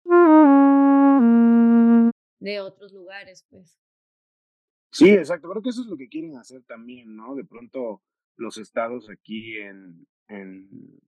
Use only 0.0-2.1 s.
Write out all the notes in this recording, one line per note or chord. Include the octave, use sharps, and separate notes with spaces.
F4
D#4
C#4
A#3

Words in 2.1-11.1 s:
de otros lugares, pues. Sí, exacto, creo que eso es lo que quieren hacer también, ¿no? De pronto los estados aquí en, en,